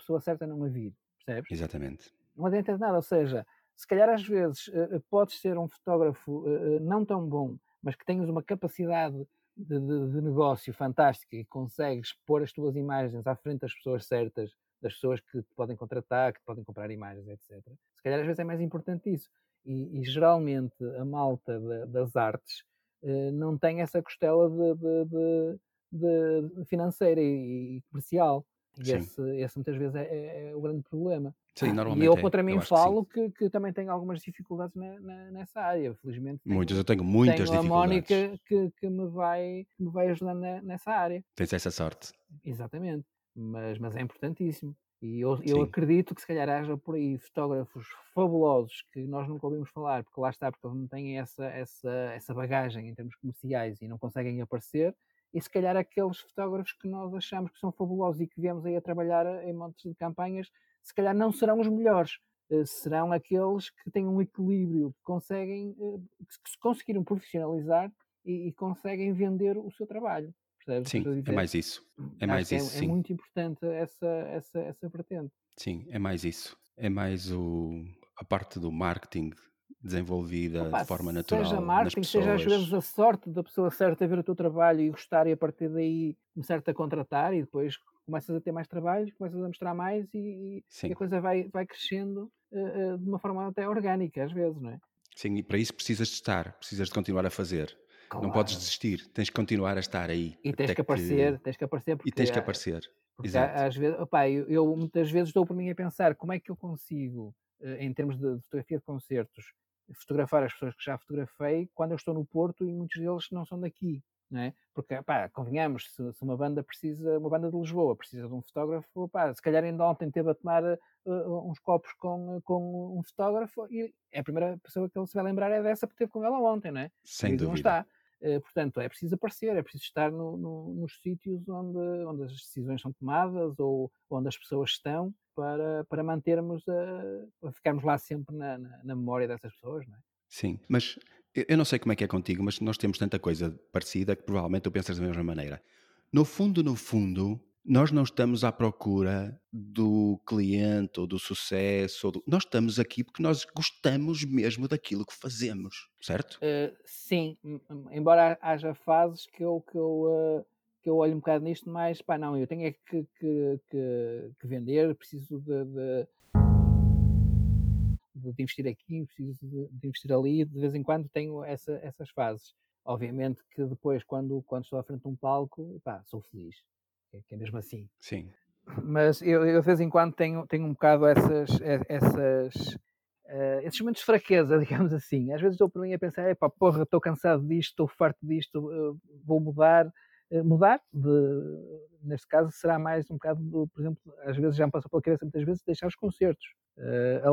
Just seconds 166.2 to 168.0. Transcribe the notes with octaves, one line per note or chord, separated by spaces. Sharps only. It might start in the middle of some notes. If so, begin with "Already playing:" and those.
A1 D#2 G#2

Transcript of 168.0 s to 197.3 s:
de, investir aqui, preciso de, investir ali, de vez em quando tenho essa, essas fases. Obviamente que depois, quando, quando estou à frente de um palco, pá, sou feliz, é, que é mesmo assim. Sim. Mas eu, eu, de vez em quando tenho, tenho um bocado essas, essas, uh, esses momentos de fraqueza, digamos assim. Às vezes estou por mim a pensar, pá, porra, estou cansado disto, estou farto disto, uh, vou mudar eh, mudar, de, neste caso será mais um bocado, do, por exemplo, às vezes já me passou pela cabeça muitas vezes deixar os concertos. Uh,